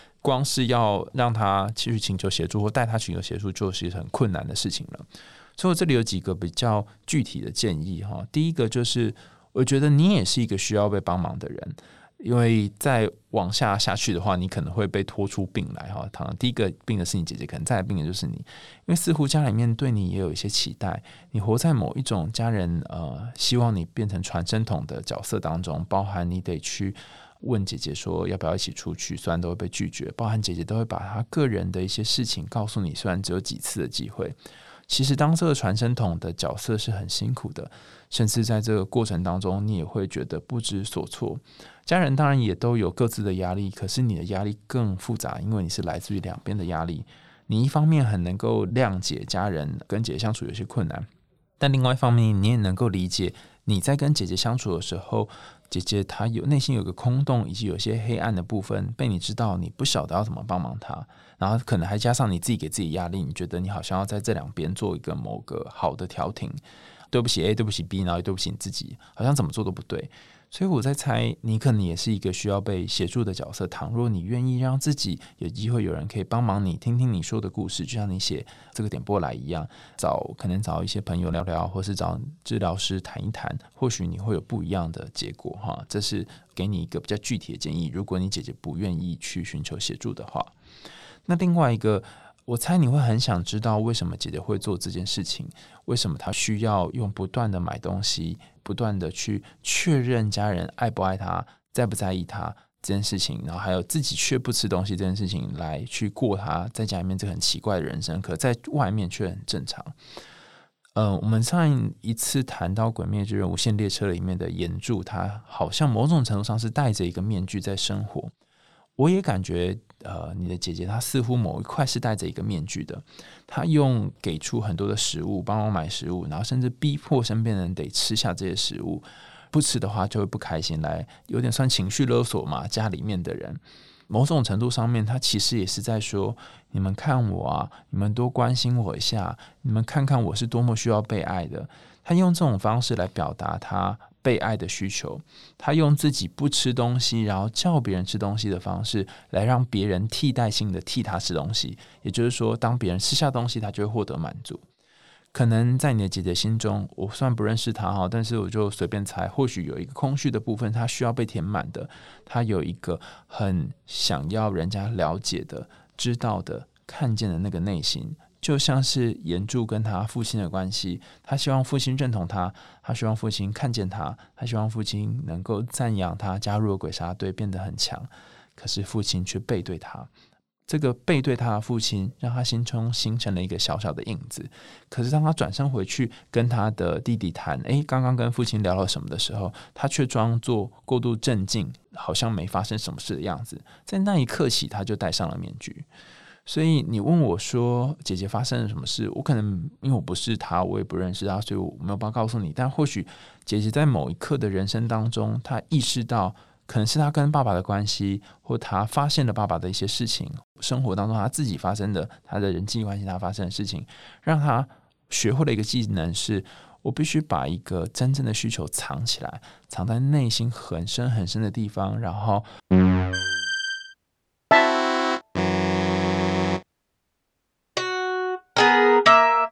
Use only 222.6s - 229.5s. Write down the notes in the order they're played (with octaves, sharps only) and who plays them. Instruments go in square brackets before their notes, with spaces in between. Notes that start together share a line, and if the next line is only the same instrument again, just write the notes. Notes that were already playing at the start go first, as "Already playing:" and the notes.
[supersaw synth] F#2
G6
[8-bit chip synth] C4 E4 F#4 [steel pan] E5 A5
[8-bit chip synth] F#2 E3 F#3
[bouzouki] F#4
B3 G#4 A#4
A#3 E5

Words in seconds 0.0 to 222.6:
光是要让她去请求协助或带她寻求协助，就是一很困难的事情了。所以，我这里有几个比较具体的建议哈。第一个就是，我觉得你也是一个需要被帮忙的人。因为再往下下去的话，你可能会被拖出病来哈。当然，第一个病的是你姐姐，可能再来病的就是你。因为似乎家里面对你也有一些期待，你活在某一种家人呃希望你变成传声筒的角色当中，包含你得去问姐姐说要不要一起出去，虽然都会被拒绝，包含姐姐都会把她个人的一些事情告诉你，虽然只有几次的机会。其实当这个传声筒的角色是很辛苦的，甚至在这个过程当中，你也会觉得不知所措。家人当然也都有各自的压力，可是你的压力更复杂，因为你是来自于两边的压力。你一方面很能够谅解家人跟姐姐相处有些困难，但另外一方面你也能够理解你在跟姐姐相处的时候，姐姐她有内心有个空洞，以及有些黑暗的部分被你知道，你不晓得要怎么帮忙她，然后可能还加上你自己给自己压力，你觉得你好像要在这两边做一个某个好的调停。对不起 A，对不起 B，然后对不起你自己，好像怎么做都不对。所以我在猜，你可能也是一个需要被协助的角色。倘若你愿意让自己有机会，有人可以帮忙你，听听你说的故事，就像你写这个点播来一样，找可能找一些朋友聊聊，或是找治疗师谈一谈，或许你会有不一样的结果。哈，这是给你一个比较具体的建议。如果你姐姐不愿意去寻求协助的话，那另外一个。我猜你会很想知道为什么姐姐会做这件事情，为什么她需要用不断的买东西，不断的去确认家人爱不爱她，在不在意她这件事情，然后还有自己却不吃东西这件事情，来去过她在家里面这很奇怪的人生，可在外面却很正常。嗯，我们上一次谈到《鬼灭之刃：无限列车》里面的岩柱，他好像某种程度上是戴着一个面具在生活。我也感觉，呃，你的姐姐她似乎某一块是戴着一个面具的。她用给出很多的食物，帮我买食物，然后甚至逼迫身边人得吃下这些食物，不吃的话就会不开心，来有点算情绪勒索嘛。家里面的人，某种程度上面，他其实也是在说：你们看我啊，你们多关心我一下，你们看看我是多么需要被爱的。他用这种方式来表达他。被爱的需求，他用自己不吃东西，然后叫别人吃东西的方式，来让别人替代性的替他吃东西。也就是说，当别人吃下东西，他就会获得满足。可能在你的姐姐心中，我虽然不认识她哈，但是我就随便猜，或许有一个空虚的部分，她需要被填满的。她有一个很想要人家了解的、知道的、看见的那个内心。就像是岩柱跟他父亲的关系，他希望父亲认同他，他希望父亲看见他，他希望父亲能够赞扬他加入了鬼杀队变得很强。可是父亲却背对他，这个背对他的父亲让他心中形成了一个小小的影子。可是当他转身回去跟他的弟弟谈，诶，刚刚跟父亲聊了什么的时候，他却装作过度镇静，好像没发生什么事的样子。在那一刻起，他就戴上了面具。所以你问我说：“姐姐发生了什么事？”我可能因为我不是她，我也不认识她，所以我没有办法告诉你。但或许姐姐在某一刻的人生当中，她意识到可能是他跟爸爸的关系，或他发现了爸爸的一些事情，生活当中他自己发生的，他的人际关系他发生的事情，让他学会了一个技能是。我必须把一个真正的需求藏起来，藏在内心很深很深的地方，然后